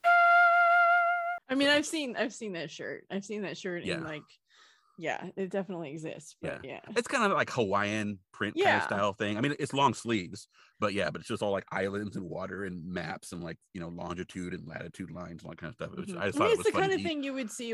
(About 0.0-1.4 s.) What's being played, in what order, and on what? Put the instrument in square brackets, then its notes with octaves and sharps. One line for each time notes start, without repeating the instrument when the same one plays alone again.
[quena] F5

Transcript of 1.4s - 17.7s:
I mean, So- I've seen I've seen that shirt. I've seen that shirt Yeah. in like yeah, it definitely exists. But yeah. It's kind of like Hawaiian print kind of style thing. I mean, it's long sleeves, but yeah, but it's just all like islands and water and maps and like you know longitude and latitude lines and all that kind of stuff. Which Mhm. I just I thought mean, it it's was the kind of thing you would see